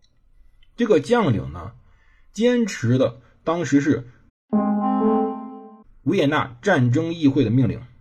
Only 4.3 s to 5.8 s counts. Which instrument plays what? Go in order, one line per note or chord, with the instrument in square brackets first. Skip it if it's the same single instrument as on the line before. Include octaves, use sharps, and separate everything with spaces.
[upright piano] G#3 [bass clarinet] C4
[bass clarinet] C4
[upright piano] A3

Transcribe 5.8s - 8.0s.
维也纳战争议会的命令，